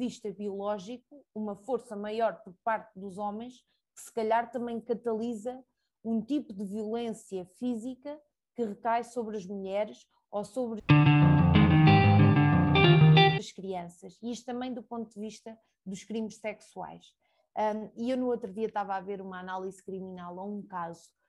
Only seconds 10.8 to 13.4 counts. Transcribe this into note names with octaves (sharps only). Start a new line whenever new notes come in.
D3
D3
F2
F2
D#3 G#3
D#3
G#2 G4
G#2
D3
D3
F2
F2
G4
D#3 F4
D#3
G4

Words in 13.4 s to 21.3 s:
as crianças. E isto também do ponto de vista dos crimes sexuais. Um, e eu no outro dia estava a ver uma análise criminal a um caso